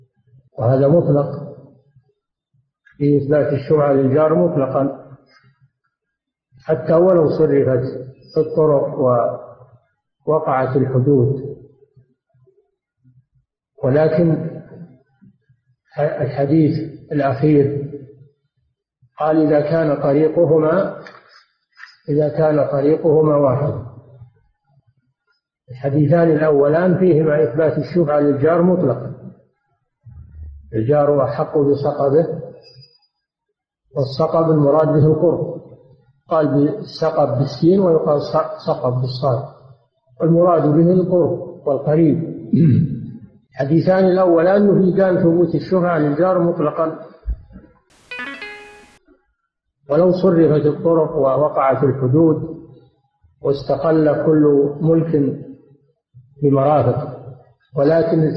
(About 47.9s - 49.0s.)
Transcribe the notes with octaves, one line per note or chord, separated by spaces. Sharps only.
B4
B3
C#4
E5
G#4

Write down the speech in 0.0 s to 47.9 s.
وهذا مطلق. في اثبات الشرع للجار مطلقا. حتى ولو صرفت الطرق ووقعت الحدود. ولكن الحديث الأخير قال إذا كان طريقهما إذا كان طريقهما واحد. الحديثان الأولان فيهما إثبات الشفعة للجار مطلقا. الجار أحق بسقبه والسقب المراد به القرب. قال بالسقب بالسين ويقال سقب بالصاد. والمراد به القرب والقريب. الحديثان الأولان يفيدان ثبوت الشفعة للجار مطلقا.